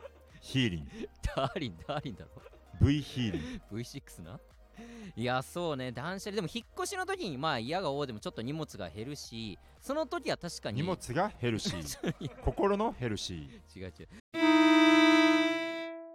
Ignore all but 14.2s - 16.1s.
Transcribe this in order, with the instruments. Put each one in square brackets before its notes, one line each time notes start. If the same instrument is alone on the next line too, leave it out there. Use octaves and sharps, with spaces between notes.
[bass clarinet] D#4 [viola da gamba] E4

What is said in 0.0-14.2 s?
ヒーリング。ダーリンダーリンだろ。V ヒーリング。V6 な いやそうね。断捨離。でも引っ越しの時にまあ嫌が多でもちょっと荷物が減るしその時は確かに荷物がヘルシー心のヘルシー違う違う。